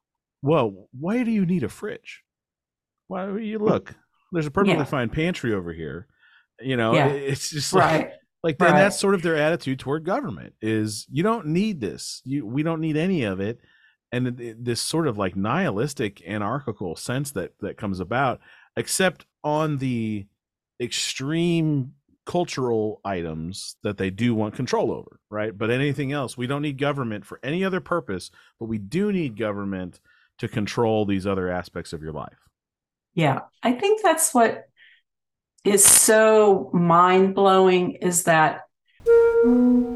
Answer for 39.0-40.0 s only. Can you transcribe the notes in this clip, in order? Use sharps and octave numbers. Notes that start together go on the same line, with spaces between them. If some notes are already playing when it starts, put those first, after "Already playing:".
A#4
B3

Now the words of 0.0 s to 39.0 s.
"Well, why do you need a fridge? Why you look? There's a perfectly yeah. fine pantry over here." You know, yeah. it's just right. like like then right. that's sort of their attitude toward government is you don't need this. You we don't need any of it. And this sort of like nihilistic anarchical sense that that comes about except on the extreme cultural items that they do want control over, right? But anything else, we don't need government for any other purpose, but we do need government to control these other aspects of your life. Yeah. I think that's what is so mind blowing is that